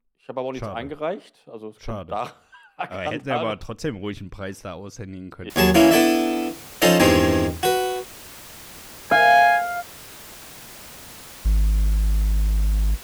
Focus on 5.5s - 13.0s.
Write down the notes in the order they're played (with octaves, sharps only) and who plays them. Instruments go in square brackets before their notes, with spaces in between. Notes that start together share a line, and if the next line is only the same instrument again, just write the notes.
[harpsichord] D#2 F#3 G#4 A5
E3 A#3 C#4 E4
B3 D4 E4 A4 D5 E5
F3 C#4 D#4 A4 C5 D#5
E2 G2 D#3 G#3 C4 D#4
F#4 B4
[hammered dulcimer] F5 [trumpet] G#5
[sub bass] G#1